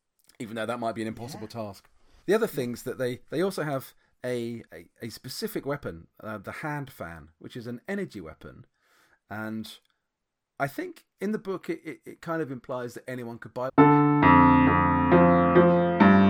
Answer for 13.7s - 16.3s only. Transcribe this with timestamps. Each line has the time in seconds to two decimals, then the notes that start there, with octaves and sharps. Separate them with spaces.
13.78 D3 A4
14.22 F2
14.67 F2
15.12 F3
15.55 F3
16.00 G2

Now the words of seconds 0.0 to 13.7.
Even though that might be an impossible yeah. task. The other things that they they also have a a, a specific weapon, uh, the hand fan, which is an energy weapon, and I think in the book it, it, it kind of implies that anyone could buy